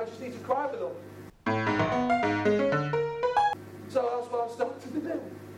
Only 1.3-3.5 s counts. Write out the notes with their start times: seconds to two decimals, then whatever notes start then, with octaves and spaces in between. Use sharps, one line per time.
1.46 A2
1.67 G#2
1.80 A#1
1.92 B3
2.10 F5
2.23 G#2
2.45 G#3
2.59 C#4
2.72 D3
2.93 A#4
3.23 B4
3.37 G#5